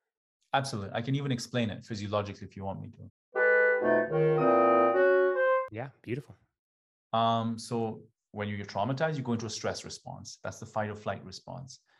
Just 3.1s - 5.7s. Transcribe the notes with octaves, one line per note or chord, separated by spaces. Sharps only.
G#3 G4 A4 B4
F2 B2 A3 D#4
C#2 D#3
A#2 E3 C4 D#6
C#4 F#4
C5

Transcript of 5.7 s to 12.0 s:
Yeah, beautiful. Um, so when you get traumatized, you go into a stress response. That's the fight or flight response.